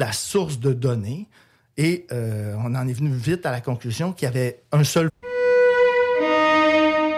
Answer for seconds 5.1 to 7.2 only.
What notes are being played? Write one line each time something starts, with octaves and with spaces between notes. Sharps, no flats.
B4
D#4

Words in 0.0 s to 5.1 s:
la source de données. Et euh, on en est venu vite à la conclusion qu'il y avait un seul